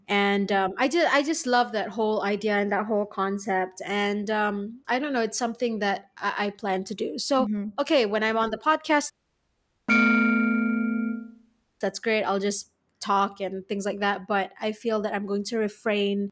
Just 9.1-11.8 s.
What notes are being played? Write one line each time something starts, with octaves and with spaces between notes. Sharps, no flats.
A3 B3 F6 C#7 D7